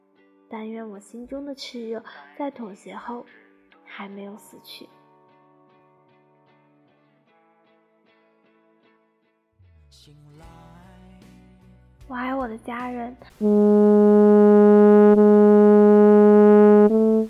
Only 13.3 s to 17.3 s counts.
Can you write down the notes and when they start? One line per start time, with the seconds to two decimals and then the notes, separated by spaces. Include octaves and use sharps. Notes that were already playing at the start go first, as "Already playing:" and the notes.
13.43 G#3
15.17 G#3
16.90 A3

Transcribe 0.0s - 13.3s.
但愿我心中的炽热，在妥协后还没有死去。我爱我的家人，